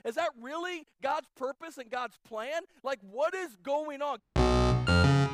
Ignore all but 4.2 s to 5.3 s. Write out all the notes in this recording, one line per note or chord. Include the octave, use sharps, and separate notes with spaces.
B1 B2
F2 F6
C#3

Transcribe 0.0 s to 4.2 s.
Is that really God's purpose and God's plan? Like what is going on?